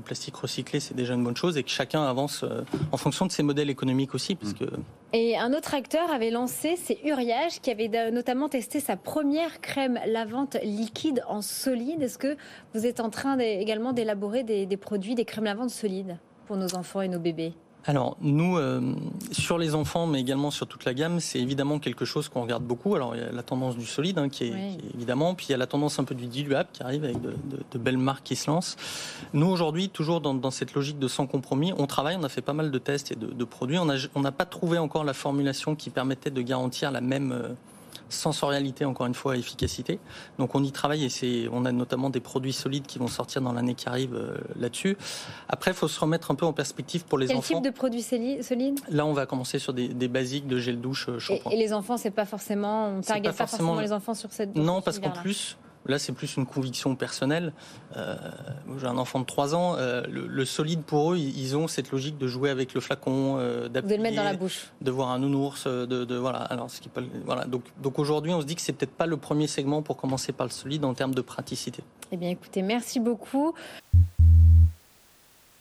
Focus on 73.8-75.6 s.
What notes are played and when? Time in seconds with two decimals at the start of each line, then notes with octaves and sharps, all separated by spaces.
73.94 F2
74.19 E2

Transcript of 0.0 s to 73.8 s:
plastique recyclé, c'est déjà une bonne chose et que chacun avance en fonction de ses modèles économiques aussi, parce que. Et un autre acteur avait lancé, c'est Uriage, qui avait notamment testé sa première crème lavante liquide en solide. Est-ce que vous êtes en train également d'élaborer des, des produits, des crèmes lavantes solides pour nos enfants et nos bébés? Alors nous, euh, sur les enfants, mais également sur toute la gamme, c'est évidemment quelque chose qu'on regarde beaucoup. Alors il y a la tendance du solide, hein, qui, est, évidemment, puis il y a la tendance un peu du diluable qui arrive avec de, belles marques qui se lancent. Nous aujourd'hui, toujours dans, cette logique de sans compromis, on travaille, on a fait pas mal de tests et de, produits. On n'a pas trouvé encore la formulation qui permettait de garantir la même euh, sensorialité, encore une fois, efficacité. Donc on y travaille et c'est, on a notamment des produits solides qui vont sortir dans l'année qui arrive euh, là-dessus. Après, il faut se remettre un peu en perspective pour les enfants. Quel type de produits solides? Là, on va commencer sur des, basiques de gel douche, euh, Et, les enfants, c'est pas forcément, on target pas, forcément les enfants sur cette. Non, parce qu'en plus, Là, c'est plus une conviction personnelle. Euh, J'ai un enfant de 3 ans. Euh, le, solide pour eux, ils ont cette logique de jouer avec le flacon, euh, d'appuyer, le mettre dans la bouche, de voir un nounours, de, de voilà. Alors, ce qui peut, voilà. Donc, donc aujourd'hui, on se dit que c'est peut-être pas le premier segment pour commencer par le solide en termes de praticité. Eh bien, écoutez, merci beaucoup.